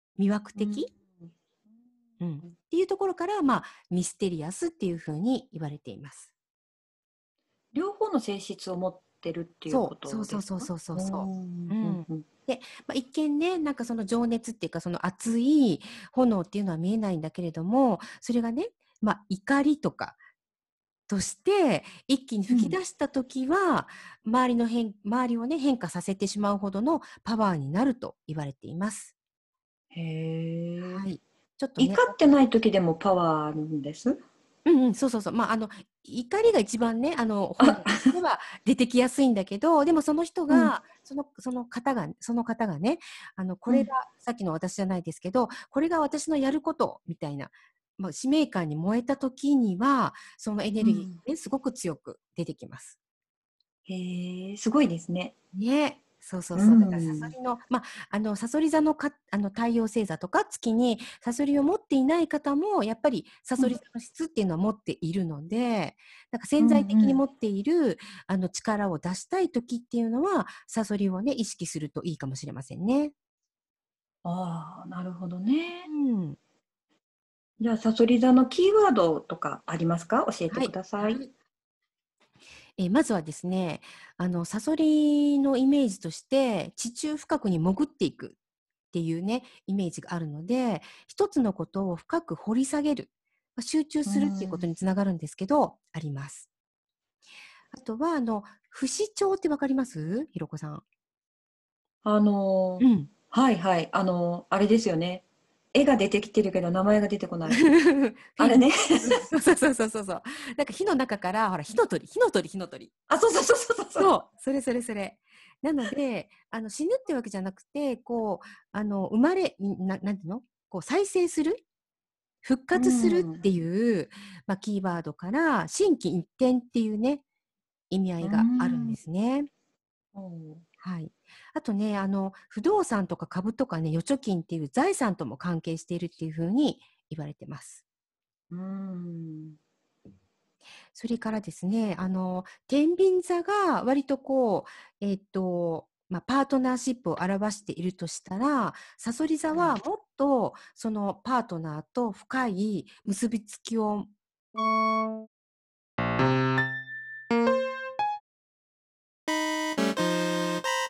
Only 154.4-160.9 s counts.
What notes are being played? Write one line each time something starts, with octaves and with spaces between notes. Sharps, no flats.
A3 C#6
A#1
C3
A6
A#3
C5
G#5
D#4 B5
G3 A3 C#4
F3 D#4 C5
C5 A#5 B5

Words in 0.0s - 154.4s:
魅惑的、うん、うん、っていうところから、まあ、ミステリアスっていうふうに言われています。両方の性質を持ってるっていうことそうそうそうそうそう。うん、で、まあ、一見ね、なんかその情熱っていうか、その熱い炎っていうのは見えないんだけれども、それがね、まあ、怒りとか、として、一気に吹き出したときは、うん、周りの変、周りをね、変化させてしまうほどのパワーになると言われています。へえ。はい。ちょっと、ね、怒ってない時でもパワーあるんです？うんうん、そうそうそう。まあ、あの、怒りが一番ね、あの、本では出てきやすいんだけど、でもその人が、うん、その、その方が、その方がね、あの、これが、うん、さっきの私じゃないですけど、これが私のやること、みたいな、まあ、使命感に燃えた時には、そのエネルギーですごく強く出てきます。うん、へえ、すごいですね。ね。そうそうそう。だから、サソリの、まあ、あの、サソリ座のか、あの、太陽星座とか月にサソリを持っていない方も、やっぱりサソリ座の質っていうのは持っているので、なんか潜在的に持っている、うんうん、あの、力を出したい時っていうのは、サソリをね、意識するといいかもしれませんね。ああ、なるほどね。うん。じゃあ、サソリ座のキーワードとかありますか？教えてください。はいえー、まずはですね、あの、サソリのイメージとして、地中深くに潜っていくっていうね、イメージがあるので、一つのことを深く掘り下げる、集中するっていうことにつながるんですけど、あります。あとは、あの、不死鳥ってわかります？ひろこさん。あのー、うん。はいはい。あのー、あれですよね。絵が出てきてるけど名前が出てこない。あれね。そうそうそうそうそう。なんか火の中から、ほら、火の鳥、火の鳥、火の鳥。あ、そうそうそうそうそう。そう、それそれそれ。なので、 あの、死ぬってわけじゃなくて、こう、あの、生まれ、ななんていうの？こう、再生する？復活するっていう、まあ、キーワードから、心機一転っていうね、意味合いがあるんですね。はい。あとね、あの、不動産とか株とかね、預貯金っていう財産とも関係しているっていうふうに言われてます。うん。それからですね、あの、天秤座が割とこう、えっ、ー、と、まあ、パートナーシップを表しているとしたら、サソリ座はもっとそのパートナーと深い結びつきを